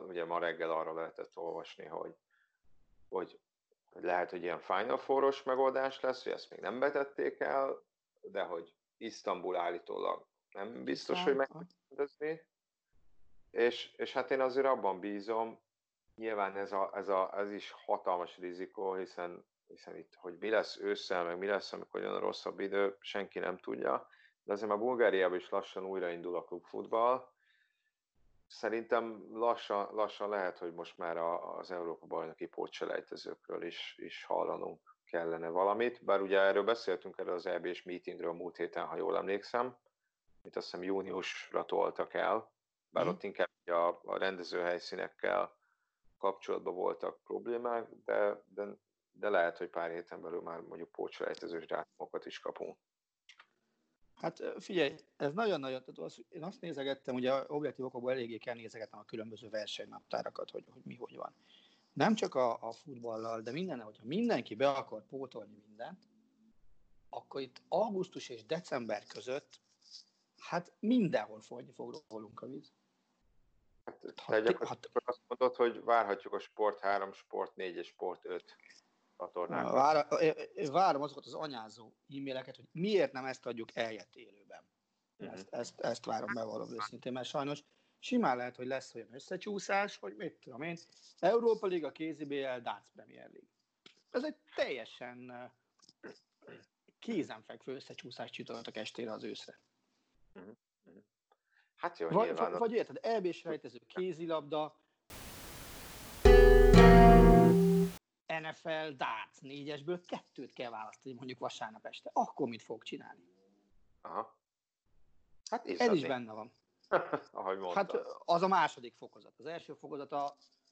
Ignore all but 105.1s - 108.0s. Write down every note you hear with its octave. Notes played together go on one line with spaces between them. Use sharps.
E1 B3 G4 G#4
B2 E3 F3 A#3 G4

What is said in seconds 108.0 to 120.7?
NFL, darts négyesből kettőt kell választani mondjuk vasárnap este. Akkor mit fog csinálni? Aha. Hát Ez is benne van. Ahogy mondtad. Hát az a második fokozat. Az első fokozat a